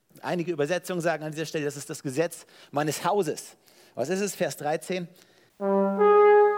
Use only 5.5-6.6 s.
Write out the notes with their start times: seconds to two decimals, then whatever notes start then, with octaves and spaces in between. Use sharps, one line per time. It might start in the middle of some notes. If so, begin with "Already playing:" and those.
5.61 G3
5.99 G#4